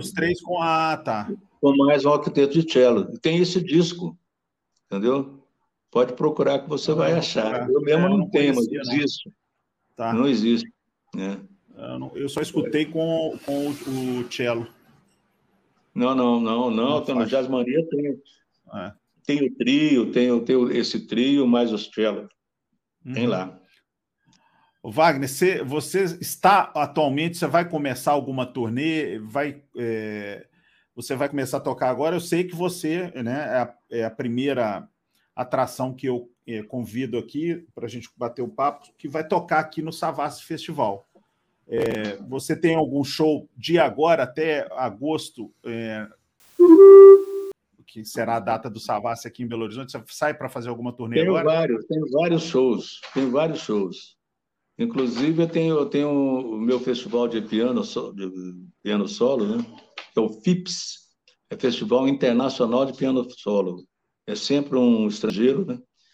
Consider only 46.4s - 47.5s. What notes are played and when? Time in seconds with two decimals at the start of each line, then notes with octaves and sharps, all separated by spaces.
46.59 F4
46.68 E4
46.76 G4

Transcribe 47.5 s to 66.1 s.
que será a data do Savassi aqui em Belo Horizonte? Você sai para fazer alguma turnê tenho agora? Vários, tenho vários shows, tenho vários shows. Inclusive, eu tenho, eu tenho o meu festival de piano, de piano solo, né? que é o FIPS, é Festival Internacional de Piano Solo. É sempre um estrangeiro, né?